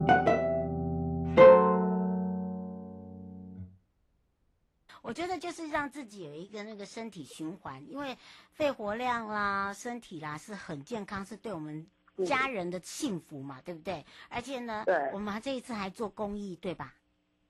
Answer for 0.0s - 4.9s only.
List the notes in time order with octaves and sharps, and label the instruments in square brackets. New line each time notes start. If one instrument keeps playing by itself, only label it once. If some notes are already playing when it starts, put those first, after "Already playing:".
Already playing: [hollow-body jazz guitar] E2 C3 F#3
F#5
E5
F#2 F#3 A3 C5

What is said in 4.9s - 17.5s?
我觉得就是让自己有一个那个身体循环，因为肺活量啦、身体啦是很健康，是对我们。家人的幸福嘛，对不对？而且呢，对，我们这一次还做公益，对吧？